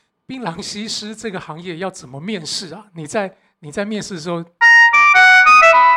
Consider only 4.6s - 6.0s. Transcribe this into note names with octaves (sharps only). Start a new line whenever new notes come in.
A#5
D6
F#5
D#6
E5
B5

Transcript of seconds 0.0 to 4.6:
槟榔西施这个行业要怎么面试啊？你在你在面试的时候